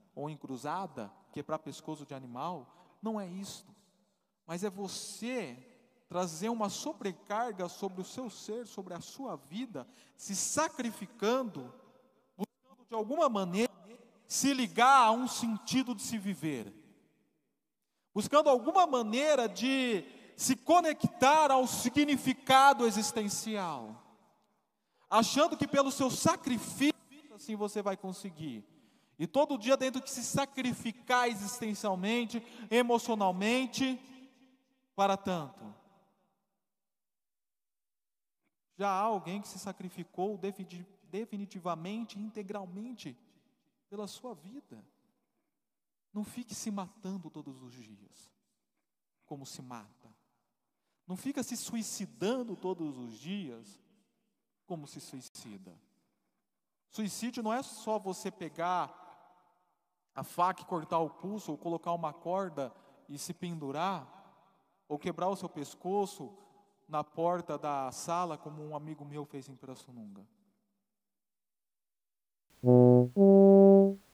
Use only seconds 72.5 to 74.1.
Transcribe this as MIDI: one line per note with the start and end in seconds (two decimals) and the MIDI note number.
72.65 73.00 47
73.18 73.89 55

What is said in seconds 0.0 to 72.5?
ou em cruzada, quebrar pescoço de animal, não é isto. Mas é você trazer uma sobrecarga sobre o seu ser, sobre a sua vida, se sacrificando, buscando de alguma maneira se ligar a um sentido de se viver. Buscando alguma maneira de se conectar ao significado existencial, achando que pelo seu sacrifício assim você vai conseguir. E todo dia dentro que se sacrificar existencialmente, emocionalmente, para tanto. Já há alguém que se sacrificou definitivamente, integralmente, pela sua vida. Não fique se matando todos os dias, como se mata. Não fica se suicidando todos os dias, como se suicida. Suicídio não é só você pegar a faca e cortar o pulso, ou colocar uma corda e se pendurar, ou quebrar o seu pescoço na porta da sala, como um amigo meu fez em Pirassununga.